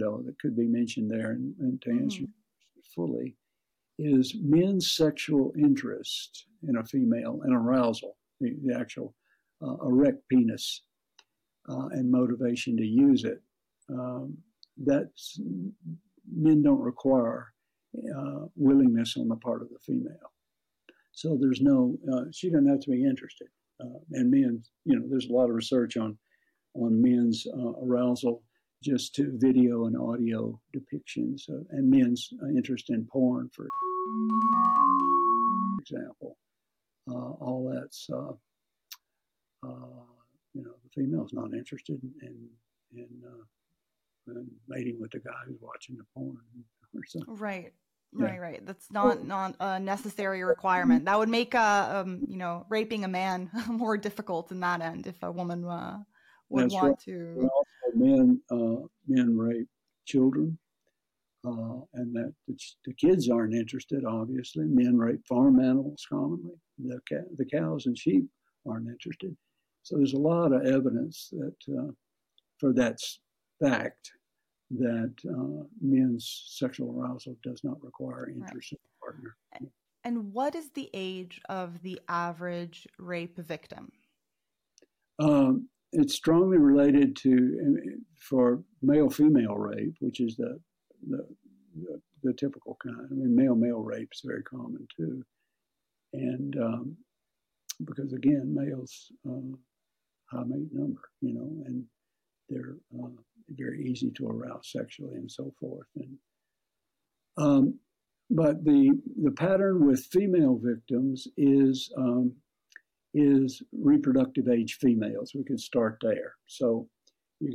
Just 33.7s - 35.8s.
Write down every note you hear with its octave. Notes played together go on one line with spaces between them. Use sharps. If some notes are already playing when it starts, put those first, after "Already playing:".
Already playing: C#6
F#4
A3
A#3 C#6
C#6
F#3 D6
C#6
C#4 C6
F4 C#6
A#3
G3